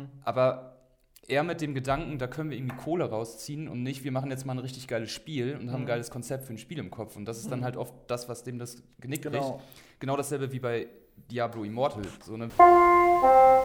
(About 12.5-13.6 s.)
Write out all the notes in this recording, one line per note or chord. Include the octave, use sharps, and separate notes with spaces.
F4
C4